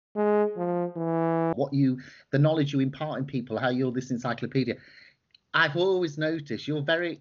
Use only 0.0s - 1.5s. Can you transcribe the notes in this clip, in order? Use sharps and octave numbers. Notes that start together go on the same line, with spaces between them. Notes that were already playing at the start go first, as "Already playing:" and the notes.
G#3
F3
E3